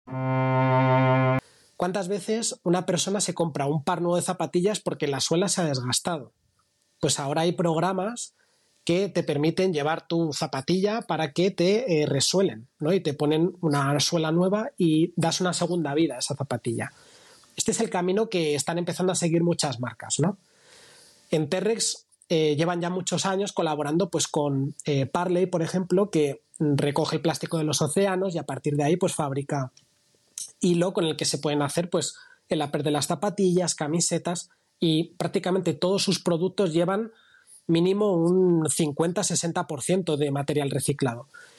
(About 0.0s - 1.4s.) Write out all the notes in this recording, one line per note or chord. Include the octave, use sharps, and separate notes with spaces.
C3